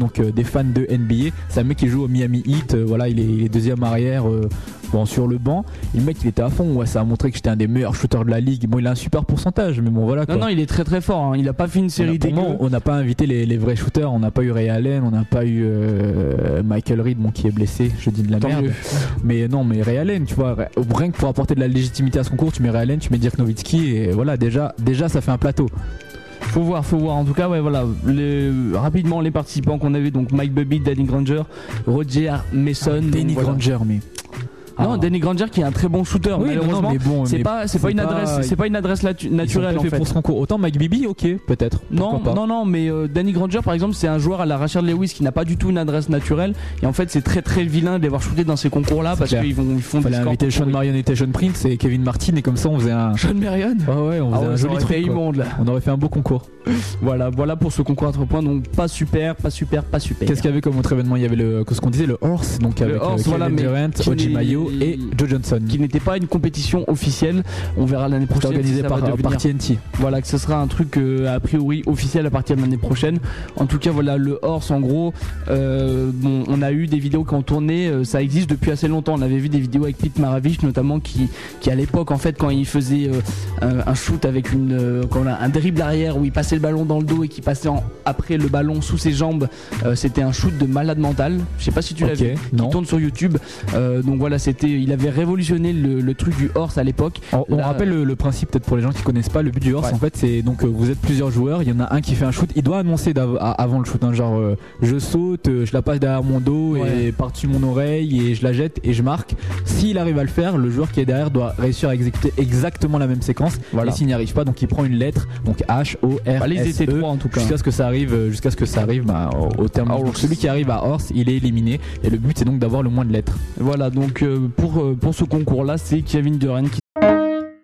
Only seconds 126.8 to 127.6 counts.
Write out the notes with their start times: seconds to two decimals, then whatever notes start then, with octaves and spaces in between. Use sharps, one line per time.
126.96 D#4
127.02 G#3
127.08 D#4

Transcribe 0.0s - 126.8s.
donc euh, des fans de NBA c'est un mec qui joue au Miami Heat euh, voilà il est, il est deuxième arrière euh, bon, sur le banc et le mec il était à fond ouais ça a montré que j'étais un des meilleurs shooters de la ligue bon il a un super pourcentage mais bon voilà quoi. Non, non, il est très très fort. hein. Il a pas fait une série dégueu. on n'a pas invité les, les vrais shooters, on n'a pas eu Ray Allen, on n'a pas eu euh, Michael Reed, bon, qui est blessé, je dis de la Tant merde. mieux. Mais non, mais Ray Allen, tu vois, rien que pour apporter de la légitimité à ce concours, tu mets Ray Allen, tu mets Dirk Nowitzki, et voilà, déjà, déjà ça fait un plateau. Faut voir, faut voir. En tout cas, ouais, voilà. Les- rapidement, les participants qu'on avait donc Mike Bubby, Danny Granger, Roger Mason. Danny voilà. Granger, mais. Non, Ah. Danny Granger qui est un très bon shooter. Oui, non, malheureusement, non, mais bon, c'est pas, c'est pas une adresse, c'est pas une adresse naturelle en fait. pour ce concours. Autant Mike Bibi, ok, peut-être. Non, non, non, mais euh, Danny Granger par exemple, c'est un joueur à la Rachel Lewis qui n'a pas du tout une adresse naturelle. Et en fait, c'est très très vilain de les voir shooter dans ces concours-là parce qu'ils vont, ils font Fallait inviter Sean. Marion et Tayshaun Prince et Kevin Martin, et comme ça on faisait un. Sean Marion. Ouais, ouais, on Ah faisait un joli truc. On aurait fait un beau concours. Voilà, voilà pour ce concours à 3 points. Donc pas super, pas super, pas super. Qu'est-ce qu'il y avait comme autre événement? Il y avait le, ce qu'on disait, le horse, donc Le avec horse, euh, Kevin voilà, Durant, Oji Mayo et Joe Johnson. qui n'était pas une compétition officielle. On verra l'année prochaine. organisé par, va devenir- par TNT. Voilà, que ce sera un truc euh, a priori officiel à partir de l'année prochaine. En tout cas, voilà, le horse, en gros, euh, bon, on a eu des vidéos qui ont tourné, euh, ça existe depuis assez longtemps. On avait vu des vidéos avec Pete Maravich, notamment, qui, qui à l'époque, en fait, quand il faisait euh, un, un shoot avec une, euh, quand on a un dribble arrière où il passait le ballon dans le dos et qui passait en- après le ballon sous ses jambes, euh, c'était un shoot de malade mental. Je sais pas si tu l'as vu, qui tourne sur YouTube. Euh, donc voilà, c'était, il avait révolutionné le, le truc du horse à l'époque. On, on Là, rappelle le, le principe peut-être pour les gens qui connaissent pas le but du horse Ouais. en fait c'est donc euh, vous êtes plusieurs joueurs il y en a un qui fait un shoot il doit annoncer avant le shoot hein, genre euh, je saute je la passe derrière mon dos et Ouais. par dessus mon oreille et je la jette et je marque s'il arrive à le faire le joueur qui est derrière doit réussir à exécuter exactement la même séquence Voilà. et s'il n'y arrive pas donc il prend une lettre donc H O R Étaient E trois en tout cas. jusqu'à ce que ça arrive euh, jusqu'à ce que ça arrive bah, au, au terme donc horse. celui qui arrive à horse il est éliminé et le but c'est donc d'avoir le moins de lettres Voilà, donc euh, pour, euh, pour ce concours-là, c'est Kevin Durant qui